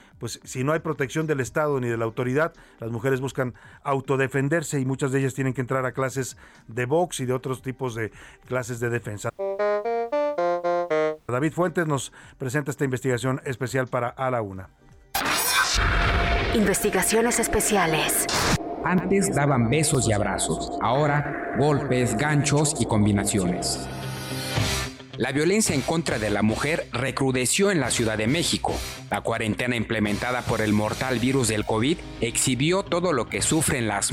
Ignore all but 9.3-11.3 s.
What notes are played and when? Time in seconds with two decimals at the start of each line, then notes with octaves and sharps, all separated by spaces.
9.39 G3
9.59 G#3
9.85 A#3
10.12 D4
10.38 F3
10.64 F3
10.90 D#3